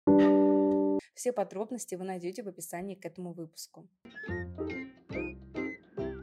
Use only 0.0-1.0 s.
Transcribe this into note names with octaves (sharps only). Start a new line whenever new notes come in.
G3 D4 B4